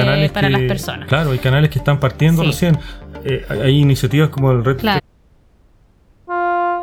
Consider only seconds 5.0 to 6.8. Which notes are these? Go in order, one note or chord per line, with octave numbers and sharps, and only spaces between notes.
F4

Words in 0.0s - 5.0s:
para que- las personas. Claro, hay canales que están partiendo Sí. recién. Eh, hay- iniciativas como el Reto Claro.